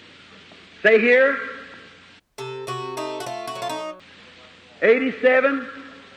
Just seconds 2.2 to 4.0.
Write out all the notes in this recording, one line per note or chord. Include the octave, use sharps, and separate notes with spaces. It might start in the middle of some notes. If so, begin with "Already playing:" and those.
C3 A4
C3 F#4
A3 D#4
F#4
A3 F4
F#4
F#3
F4
D#4